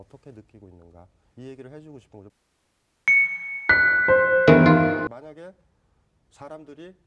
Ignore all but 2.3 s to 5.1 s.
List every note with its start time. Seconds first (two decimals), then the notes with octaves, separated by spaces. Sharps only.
3.08 C#7
3.69 F#6 B6
4.08 C5
4.47 E2 G2 D#3 E3 A#4
4.66 D#4 F4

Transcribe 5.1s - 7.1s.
만약에 사람들이